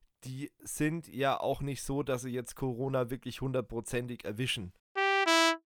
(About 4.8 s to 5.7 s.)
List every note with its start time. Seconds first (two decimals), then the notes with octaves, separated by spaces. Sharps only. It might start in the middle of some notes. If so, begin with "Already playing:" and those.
4.97 G4
5.26 E4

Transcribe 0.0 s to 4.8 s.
die sind ja auch nicht so, dass sie jetzt Corona wirklich hundertprozentig erwischen.